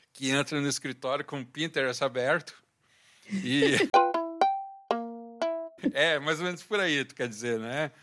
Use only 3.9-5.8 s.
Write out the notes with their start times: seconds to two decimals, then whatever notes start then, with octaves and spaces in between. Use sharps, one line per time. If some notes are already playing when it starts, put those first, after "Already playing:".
3.94 F4 B4 G5
4.14 E4
4.41 G5
4.91 A#3
5.42 E4